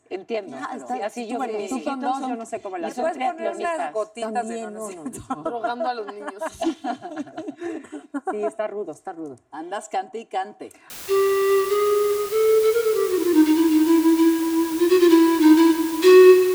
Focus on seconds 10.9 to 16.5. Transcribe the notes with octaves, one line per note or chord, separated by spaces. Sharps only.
G4
G#4
A4
A4
A#4
A4
G4
F#4
E4
F4
D#4
D#4
E4
D#4
E4
E4
E4
F4
F#4
F4
E4
D#4
E4
F#4